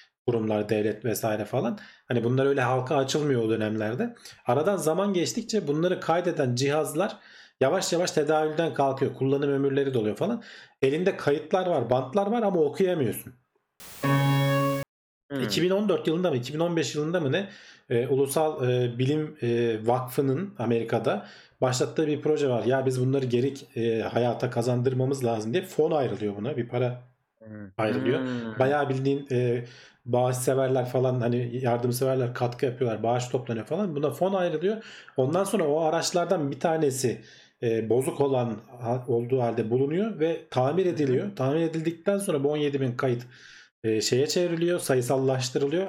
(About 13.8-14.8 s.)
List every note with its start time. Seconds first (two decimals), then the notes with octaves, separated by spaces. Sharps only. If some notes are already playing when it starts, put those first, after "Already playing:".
14.04 C#3 C#5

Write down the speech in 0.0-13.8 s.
kurumlar, devlet vesaire falan. Hani bunlar öyle halka açılmıyor o dönemlerde. Aradan zaman geçtikçe bunları kaydeden cihazlar yavaş yavaş tedavülden kalkıyor. Kullanım ömürleri doluyor falan. Elinde kayıtlar var, bantlar var ama okuyamıyorsun.